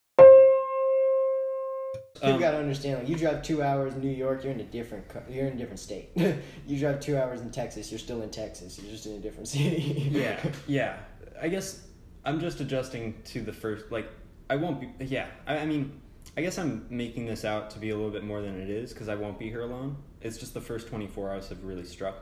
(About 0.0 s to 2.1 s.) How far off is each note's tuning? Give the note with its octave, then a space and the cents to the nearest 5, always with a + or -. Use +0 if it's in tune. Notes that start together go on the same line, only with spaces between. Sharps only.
C5 +25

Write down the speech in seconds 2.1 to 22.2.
People um, gotta understand. Like, you drive two hours in New York, you're in a different. You're in a different state. you drive two hours in Texas, you're still in Texas. You're just in a different city. yeah, yeah. I guess I'm just adjusting to the first. Like, I won't be. Yeah, I, I mean, I guess I'm making this out to be a little bit more than it is because I won't be here alone it's just the first 24 hours have really struck